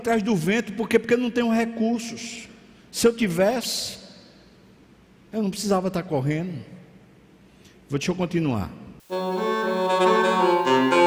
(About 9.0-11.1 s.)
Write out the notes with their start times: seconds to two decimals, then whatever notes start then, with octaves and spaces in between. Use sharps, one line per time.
9.11 F#3
9.31 F#3
9.37 A3
9.63 F#3
9.89 F#3
10.00 F#3
10.06 A3
10.23 F#3
10.41 F3
10.66 C3
10.91 F3